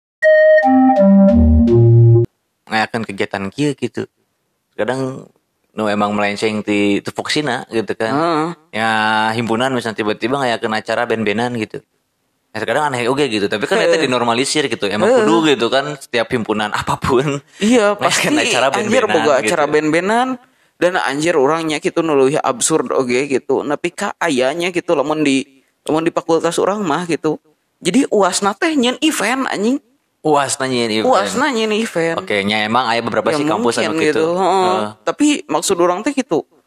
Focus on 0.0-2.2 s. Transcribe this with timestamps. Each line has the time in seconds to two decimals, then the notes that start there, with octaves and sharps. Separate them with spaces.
0.23 D#5
0.64 C4
0.98 G3
1.30 D#2
1.69 A#2